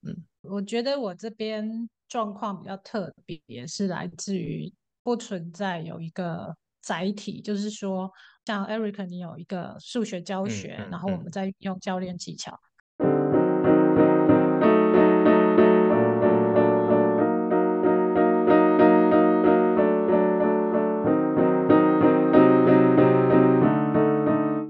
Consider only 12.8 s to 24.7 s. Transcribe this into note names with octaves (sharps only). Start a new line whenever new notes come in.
D3 G3 C4 D#4
D#3 F#3 C4 D#4
D#3 F#3 C4 D#4
D#3 F#3 C4 D#4
D#3 F#3 C4 D#4
F#3 A3 D#4
F#3 A3 D#4
F#3 A3 D#4
F#3 A3 D#4
A#2 F#3 A3 D4
A#2 F#3 A3 D4
A#2 F#3 A3 D4
A#2 F#3 A3 D4
F#3 A#3 D#4
F#3 A#3 D#4
F#3 A#3 D#4
F#3 A#3 D#4
F#3 A#3 D#4
F#3 A#3 D#4
F#3 A#3 D#4
F#3 A#3 D#4
F#3 A3 D4
F#3 A3 D4
F#3 A3 D4
F#3 A3 D4
D#3 F#3 C4 D#4
D#3 F#3 C4 D#4
D#3 F#3 C4 D#4
D#3 F#3 C4 D#4
C3 F#3 C4 D#4
C3 F#3 C4 D#4
C3 F#3 C4 D#4
C3 F#3 C4 D#4
D3 A3 D#4
D3 A3 D#4
D3 A3 D#4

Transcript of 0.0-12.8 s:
嗯，我觉得我这边状况比较特别，是来自于不存在有一个载体，就是说，像 Eric，你有一个数学教学，嗯嗯嗯、然后我们在用教练技巧。